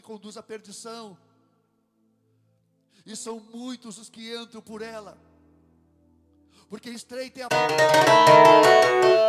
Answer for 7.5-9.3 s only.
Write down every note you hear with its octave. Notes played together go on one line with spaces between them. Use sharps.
D#3 B3
D#3
D#4
D#3 D#4
F#4
A3 E4
D#3
A3
B2 F#4
B2
A3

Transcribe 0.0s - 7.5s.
conduz à perdição. E são muitos os que entram por ela. Porque estreita é a